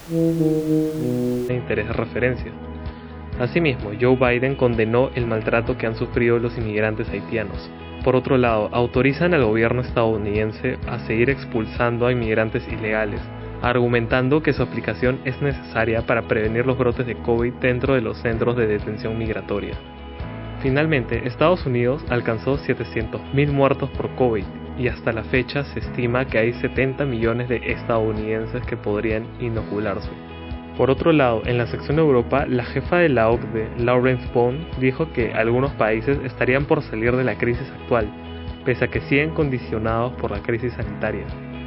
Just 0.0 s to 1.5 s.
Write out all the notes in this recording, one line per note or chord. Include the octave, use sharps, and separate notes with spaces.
E3
D#3
D#3
B2